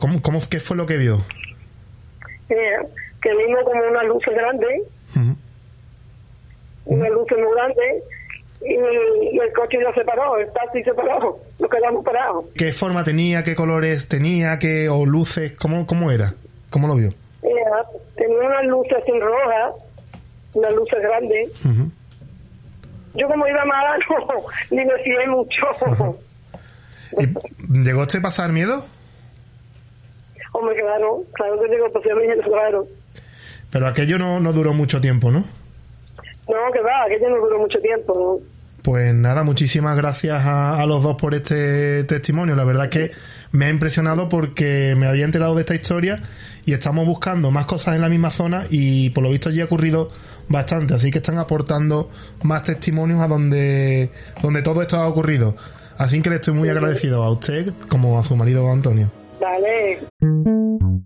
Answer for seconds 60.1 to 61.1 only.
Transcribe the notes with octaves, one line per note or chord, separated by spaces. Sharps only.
D#3
A3
F#2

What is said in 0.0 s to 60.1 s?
¿Cómo, cómo, ¿Qué fue lo que vio? Eh, que vimos como una luz grande. Una luz muy grande, y, y el coche no se paró, el taxi se paró, nos quedamos parados. ¿Qué forma tenía? ¿Qué colores tenía? ¿Qué o luces? ¿Cómo, cómo era? ¿Cómo lo vio? Eh, tenía unas luces sin rojas, unas luces grandes. Yo como iba mala, no, ni me fié mucho. ¿Y ¿Llegó usted a pasar miedo? Hombre, claro, claro que digo, pues yo me dije, claro. Pero aquello no, no duró mucho tiempo, ¿no? No, que va, aquello no duró mucho tiempo. Pues nada, muchísimas gracias a, a los dos por este testimonio. La verdad que me ha impresionado porque me había enterado de esta historia y estamos buscando más cosas en la misma zona y por lo visto allí ha ocurrido bastante. Así que están aportando más testimonios a donde, donde todo esto ha ocurrido. Así que le estoy muy agradecido a usted como a su marido Antonio. Vale.